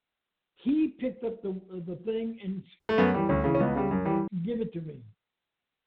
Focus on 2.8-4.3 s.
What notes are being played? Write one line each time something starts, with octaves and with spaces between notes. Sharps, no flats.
A3
F#2 B3
E3 G3
D2 C#4
C#3 E3
C#4
C#2 B3
C#3 G3
F#2
E3 G3